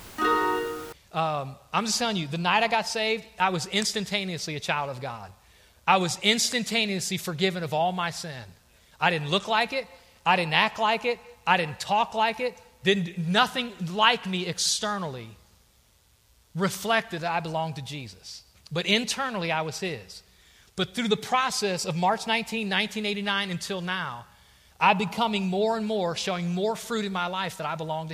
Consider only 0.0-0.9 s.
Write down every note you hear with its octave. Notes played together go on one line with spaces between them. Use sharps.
D#4 F#4 A#4